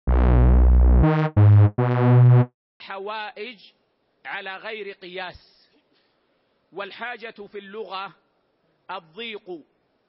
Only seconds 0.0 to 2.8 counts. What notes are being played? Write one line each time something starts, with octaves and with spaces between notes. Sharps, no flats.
B1
D#3
G#2
B2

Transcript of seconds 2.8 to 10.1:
حوائج على غير قياس. والحاجة في اللغة الضيق